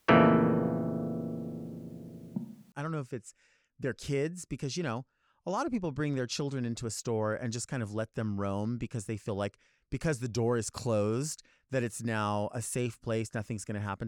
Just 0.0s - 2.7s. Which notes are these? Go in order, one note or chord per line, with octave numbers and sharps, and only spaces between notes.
A#1 F2 C#3 E3 A3 A#3